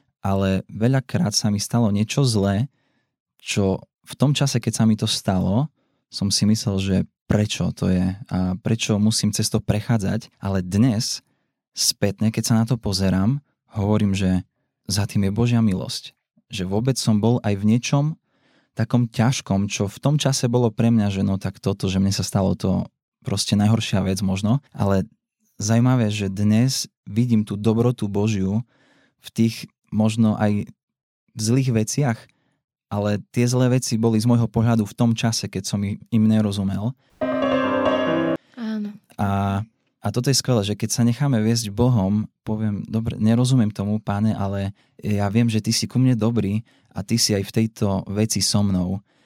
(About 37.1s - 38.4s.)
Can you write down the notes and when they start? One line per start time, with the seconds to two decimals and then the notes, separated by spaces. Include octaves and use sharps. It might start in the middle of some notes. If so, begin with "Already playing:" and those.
37.21 C4 D#5
37.32 D5
37.42 C4 C#5
37.52 C5 D5
37.64 G2
37.85 C4 C#5 D#5
38.07 E3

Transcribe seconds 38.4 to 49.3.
Áno. A a toto je skvelé, že keď sa necháme viesť Bohom, poviem, dobre, nerozumiem tomu, páne, ale ja viem, že ty si ku mne dobrý a ty si aj v tejto veci so mnou.